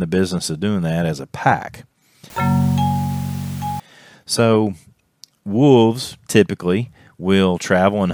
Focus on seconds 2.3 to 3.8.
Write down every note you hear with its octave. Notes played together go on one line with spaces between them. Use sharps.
F#2 C#3 F#3 A#3 A#5
G#5
G#5